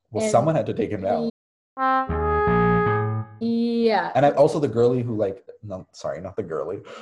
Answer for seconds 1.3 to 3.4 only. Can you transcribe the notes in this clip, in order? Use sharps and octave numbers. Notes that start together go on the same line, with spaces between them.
C4
D#2 G#4
A#1
A2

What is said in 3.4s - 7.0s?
Yeah. And I also the girlie who like no sorry, not the girlie.